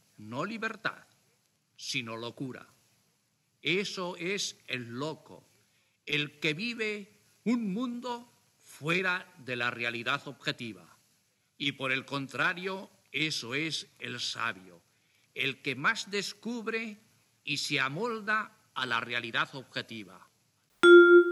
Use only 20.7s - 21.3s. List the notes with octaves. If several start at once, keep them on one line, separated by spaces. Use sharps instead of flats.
F4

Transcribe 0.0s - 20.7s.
no libertad, sino locura. Eso es el loco, el que vive un mundo fuera de la realidad objetiva. Y por el contrario, eso es el sabio, el que más descubre y se amolda a la realidad objetiva.